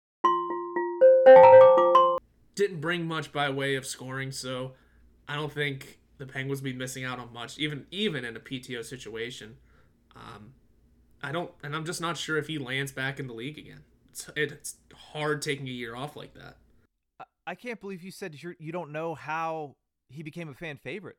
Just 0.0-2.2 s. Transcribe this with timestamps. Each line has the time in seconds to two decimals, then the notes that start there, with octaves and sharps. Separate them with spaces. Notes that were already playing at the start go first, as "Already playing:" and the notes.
0.24 F4 C6
0.50 F4
0.76 F4
1.01 C5
1.26 C5 G5
1.36 A5
1.43 A#5
1.52 C5
1.61 D6
1.77 F4 D6
1.95 C6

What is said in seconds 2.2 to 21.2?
didn't bring much by way of scoring. So I don't think the Penguins be missing out on much, even even in a PTO situation. Um, I don't, and I'm just not sure if he lands back in the league again. It's, it's hard taking a year off like that. I can't believe you said you're, you don't know how he became a fan favorite.